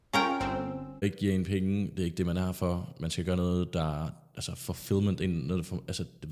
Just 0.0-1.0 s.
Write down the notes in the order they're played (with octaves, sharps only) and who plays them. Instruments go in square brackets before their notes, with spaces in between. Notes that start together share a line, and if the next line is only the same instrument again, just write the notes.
[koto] C#4 A#4 G5 [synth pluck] F4
[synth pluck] G1 C4 E6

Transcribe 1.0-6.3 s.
ikke giver en penge, det er ikke det, man er her for. Man skal gøre noget, der altså fulfillment, ind, noget for, altså, det